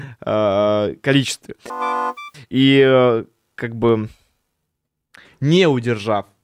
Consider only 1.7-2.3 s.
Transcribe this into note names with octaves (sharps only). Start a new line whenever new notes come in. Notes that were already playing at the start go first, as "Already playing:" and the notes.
Already playing: B3 D4 F4
D6
D6